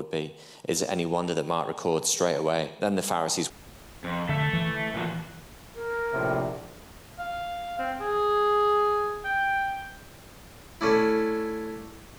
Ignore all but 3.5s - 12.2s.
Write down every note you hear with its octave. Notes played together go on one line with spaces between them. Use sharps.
F2
D3 A4 E5
E3
A#2 F3 F#4
A#4
A#1 A2 C3
F5
C4
G#4
G5
A3 C#4 D4 E4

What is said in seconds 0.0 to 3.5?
would be? Is it any wonder that Mark records straight away? Then the Pharisees